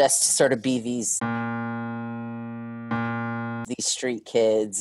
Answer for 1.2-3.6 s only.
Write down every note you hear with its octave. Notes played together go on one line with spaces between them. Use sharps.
A#2
A#2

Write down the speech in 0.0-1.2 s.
us to sort of be these